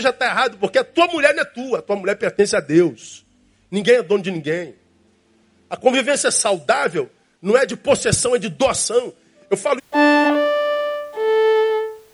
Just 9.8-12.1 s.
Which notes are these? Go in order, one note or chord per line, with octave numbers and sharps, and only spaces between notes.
D4 A5
D5
A4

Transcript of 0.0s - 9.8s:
já está errado, porque a tua mulher não é tua, a tua mulher pertence a Deus. Ninguém é dono de ninguém. A convivência saudável não é de possessão, é de doação. Eu falo